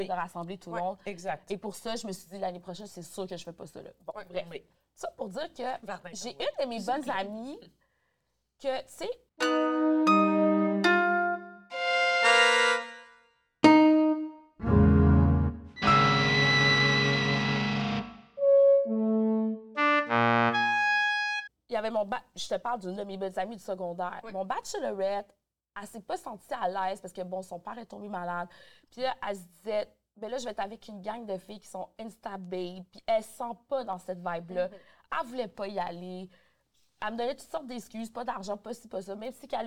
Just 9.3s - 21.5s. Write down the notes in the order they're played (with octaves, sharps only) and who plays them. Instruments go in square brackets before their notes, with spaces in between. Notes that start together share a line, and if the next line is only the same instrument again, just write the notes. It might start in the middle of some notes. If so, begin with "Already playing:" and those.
[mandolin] B3 F#6 [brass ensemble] D#4
[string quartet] G3 [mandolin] D#6
[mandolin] F4
[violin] C5 F5
[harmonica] A#3 B4 A#5
[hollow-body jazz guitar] D#4
[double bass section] G#1 E2 C#3 G#3 A#3
[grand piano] G#1 E6 [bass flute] C#3 [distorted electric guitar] G#3 A#3 [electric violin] B6
[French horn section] C#5
A3
[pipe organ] D4
A#2
G#5